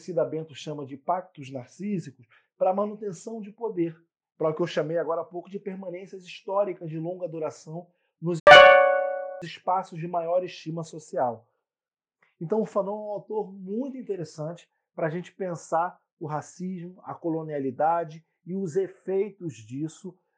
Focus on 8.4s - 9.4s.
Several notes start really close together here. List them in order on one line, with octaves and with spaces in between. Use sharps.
D5 F#5 C#5